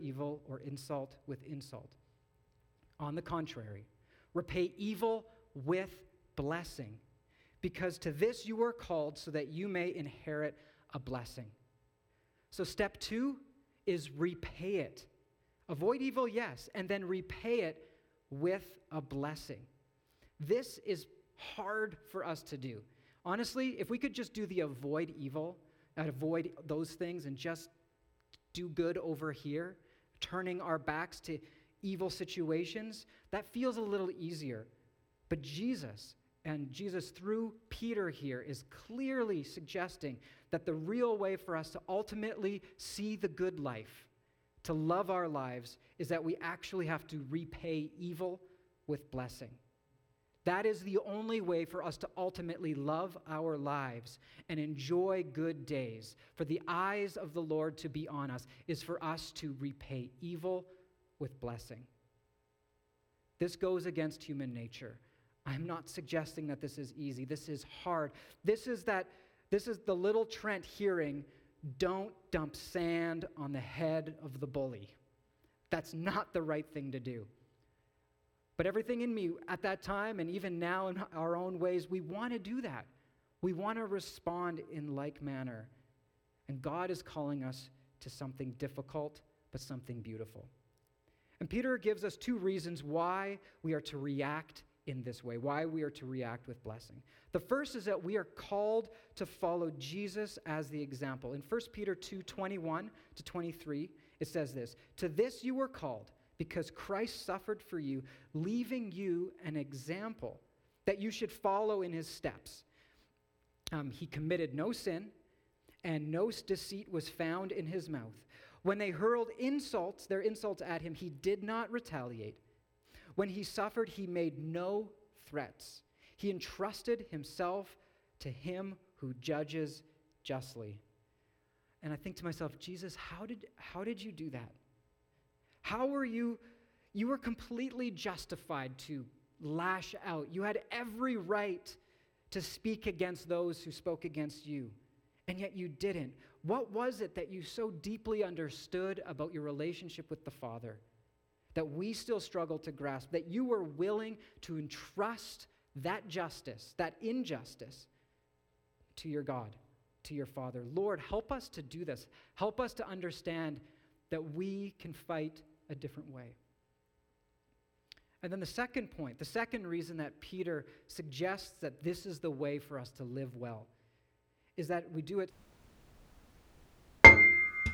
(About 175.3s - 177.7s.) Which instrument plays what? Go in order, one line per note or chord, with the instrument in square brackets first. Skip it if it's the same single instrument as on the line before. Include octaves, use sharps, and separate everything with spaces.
[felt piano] C7